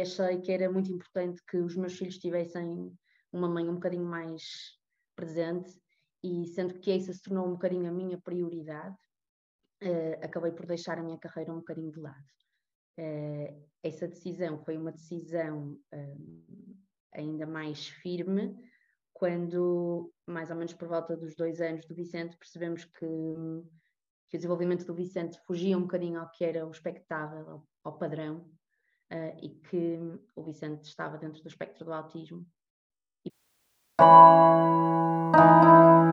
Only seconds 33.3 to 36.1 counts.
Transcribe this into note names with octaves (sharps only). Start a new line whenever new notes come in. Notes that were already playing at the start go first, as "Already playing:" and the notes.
E3 C#5 B5
E3 D#4
E4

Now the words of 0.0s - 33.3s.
achei que era muito importante que os meus filhos tivessem uma mãe um bocadinho mais presente e sendo que essa se tornou um bocadinho a minha prioridade, uh, acabei por deixar a minha carreira um bocadinho de lado. Uh, essa decisão foi uma decisão uh, ainda mais firme quando, mais ou menos por volta dos dois anos do Vicente, percebemos que, que o desenvolvimento do Vicente fugia um bocadinho ao que era o expectável, ao, ao padrão, uh, e que o Vicente estava dentro do espectro do autismo e,